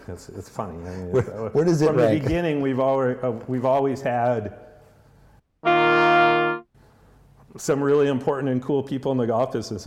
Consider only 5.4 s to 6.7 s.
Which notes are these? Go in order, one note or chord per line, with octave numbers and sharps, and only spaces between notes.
D#3 A#3 F4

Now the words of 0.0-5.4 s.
It's, it's funny. I mean, Where- it's- where does it From rank? the beginning, we've always uh, we've always had